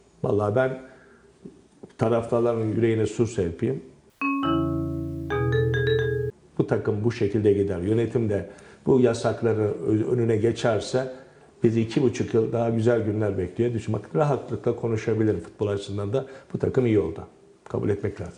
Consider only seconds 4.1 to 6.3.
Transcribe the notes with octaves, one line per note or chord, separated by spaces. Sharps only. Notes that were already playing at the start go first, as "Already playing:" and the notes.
C#4
E2 C#3 E3 E4
E2 B2 G#4
A4
G#4
A4
G#4